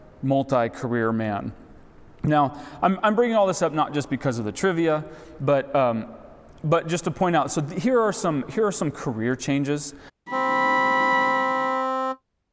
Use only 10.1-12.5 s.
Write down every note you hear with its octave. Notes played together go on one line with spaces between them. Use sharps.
C4 B5